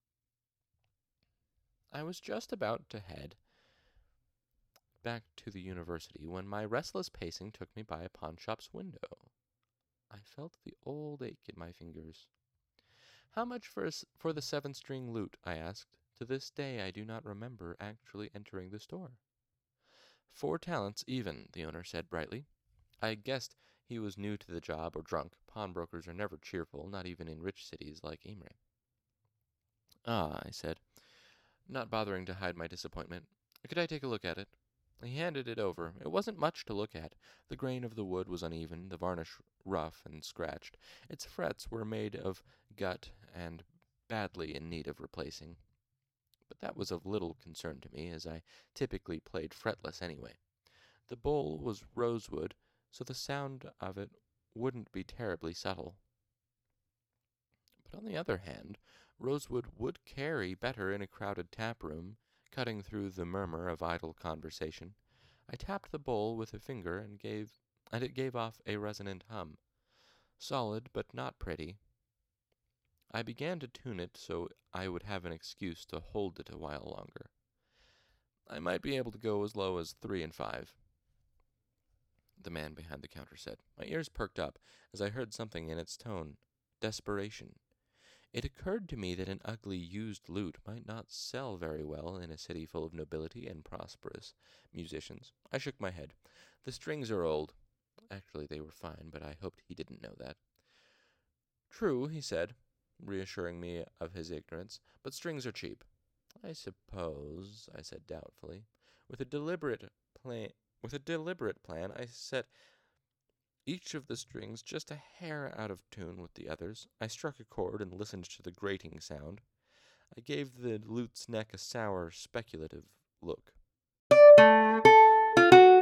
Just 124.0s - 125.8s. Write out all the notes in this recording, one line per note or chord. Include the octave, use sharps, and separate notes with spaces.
D5
A3
A4
F4
F#4